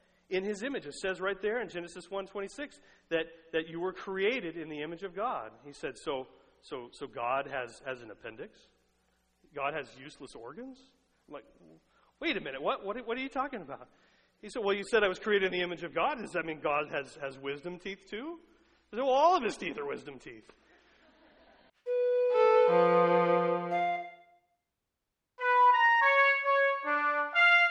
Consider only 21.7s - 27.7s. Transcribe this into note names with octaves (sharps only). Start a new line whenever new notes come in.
B4
A4
F3
F5
B4
A#5
C#5
C#5
D4
F5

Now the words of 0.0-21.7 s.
In his image. It says right there in Genesis 1:26 that, that you were created in the image of God. He said, So so so God has, has an appendix? God has useless organs? I'm like, wait a minute, what, what, what are you talking about? He said, Well, you said I was created in the image of God. Does that mean God has, has wisdom teeth too? I said, Well, all of his teeth are wisdom teeth.